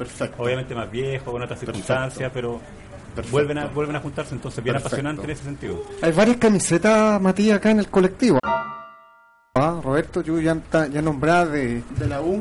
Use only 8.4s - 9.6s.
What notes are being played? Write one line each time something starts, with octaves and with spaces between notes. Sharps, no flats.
E5 A#5 D6 F6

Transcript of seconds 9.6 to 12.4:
¿ah? Roberto, yo ya, ya nombraba de, De la U.